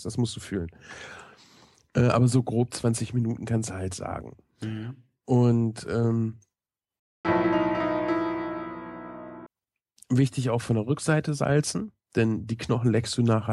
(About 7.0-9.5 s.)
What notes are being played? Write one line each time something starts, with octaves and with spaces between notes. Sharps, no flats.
B1 A2 F3 E4
E4
D#4
E4
D#4
E4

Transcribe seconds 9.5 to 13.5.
Wichtig auch von der Rückseite salzen, denn die Knochen leckst du nachher